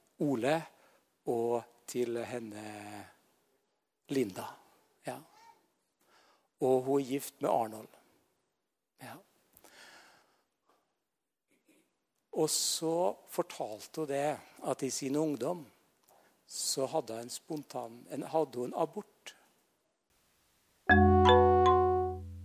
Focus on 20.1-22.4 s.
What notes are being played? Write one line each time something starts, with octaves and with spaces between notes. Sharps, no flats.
F2 G#3 F#4
B4 A5 B5
C6